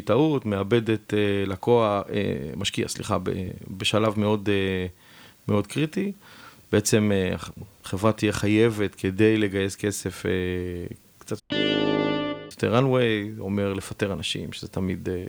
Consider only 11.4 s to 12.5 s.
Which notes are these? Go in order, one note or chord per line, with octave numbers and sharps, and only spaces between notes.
G#1 D4